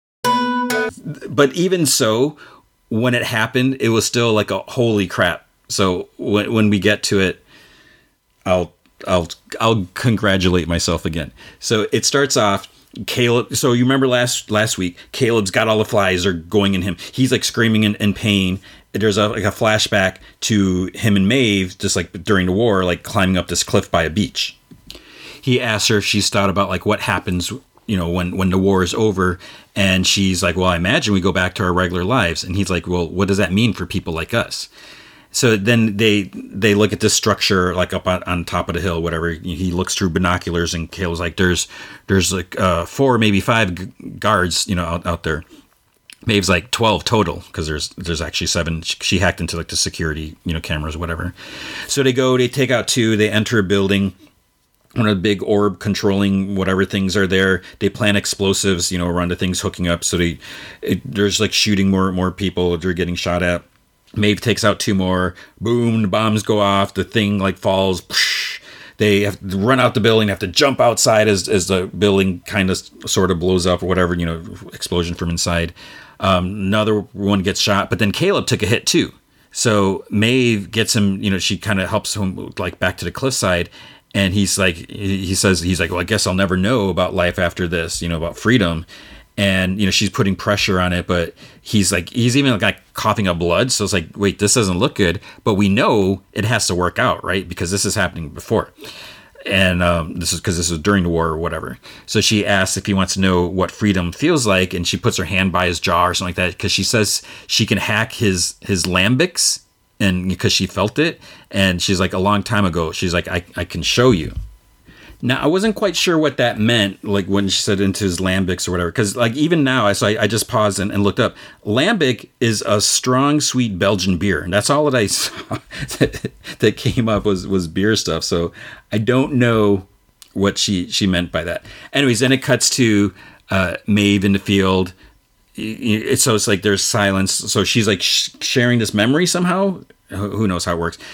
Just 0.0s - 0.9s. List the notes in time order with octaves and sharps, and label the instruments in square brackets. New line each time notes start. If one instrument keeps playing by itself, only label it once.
[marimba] A#3 B3 [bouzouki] B4
[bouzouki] B3 [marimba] A4 E5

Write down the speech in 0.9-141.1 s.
but even so, when it happened, it was still like a holy crap. So when when we get to it, I'll I'll I'll congratulate myself again. So it starts off Caleb. So you remember last last week, Caleb's got all the flies are going in him. He's like screaming in, in pain. There's a like a flashback to him and Maeve, just like during the war, like climbing up this cliff by a beach. He asks her if she's thought about like what happens you know when when the war is over and she's like well i imagine we go back to our regular lives and he's like well what does that mean for people like us so then they they look at this structure like up on, on top of the hill whatever he looks through binoculars and Kale's like there's there's like uh, four maybe five g- guards you know out, out there Maeve's like 12 total because there's there's actually seven. She hacked into like the security, you know, cameras, whatever. So they go, they take out two, they enter a building. One of the big orb controlling whatever things are there. They plant explosives, you know, around the things hooking up. So they, it, there's like shooting more more people. They're getting shot at. Maeve takes out two more. Boom! Bombs go off. The thing like falls. They have to run out the building, have to jump outside as, as the building kind of sort of blows up or whatever, you know, explosion from inside. Um, another one gets shot, but then Caleb took a hit too. So Maeve gets him, you know, she kind of helps him like back to the cliffside. And he's like, he says, he's like, well, I guess I'll never know about life after this, you know, about freedom. And, you know, she's putting pressure on it, but he's like, he's even like coughing up blood. So it's like, wait, this doesn't look good. But we know it has to work out, right? Because this is happening before and um, this is because this was during the war or whatever. So she asks if he wants to know what freedom feels like, and she puts her hand by his jaw or something like that because she says she can hack his his lambics, and because she felt it, and she's like a long time ago, she's like I I can show you. Now I wasn't quite sure what that meant, like when she said into his lambics or whatever, because like even now, I so I, I just paused and, and, looked up. Lambic is a strong, sweet Belgian beer, and that's all that I saw that, that came up was was beer stuff. So I don't know what she she meant by that. Anyways, then it cuts to uh, Maeve in the field. It's so it's like there's silence. So she's like sh- sharing this memory somehow who knows how it works.